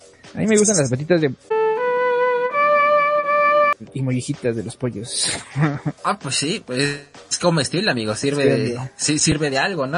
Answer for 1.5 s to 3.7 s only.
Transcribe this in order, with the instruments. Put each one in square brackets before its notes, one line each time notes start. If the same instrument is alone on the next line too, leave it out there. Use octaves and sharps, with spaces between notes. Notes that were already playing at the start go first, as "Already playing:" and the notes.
Already playing: [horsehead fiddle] A4
B4
D5
D5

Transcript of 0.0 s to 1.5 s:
A mí me gustan las patitas de,